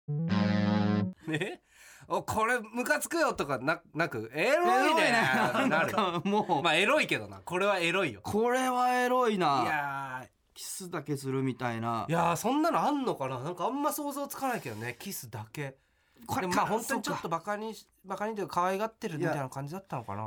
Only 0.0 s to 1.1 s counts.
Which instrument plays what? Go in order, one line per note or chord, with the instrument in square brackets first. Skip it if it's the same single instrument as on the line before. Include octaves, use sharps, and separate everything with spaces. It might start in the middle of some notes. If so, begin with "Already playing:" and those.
[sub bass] D3
E3
[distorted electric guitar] G#2 [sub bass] F#3